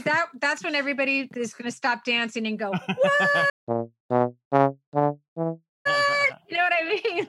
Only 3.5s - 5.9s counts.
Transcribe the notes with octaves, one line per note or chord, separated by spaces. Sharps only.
A#2
B2
C#3
D3
E3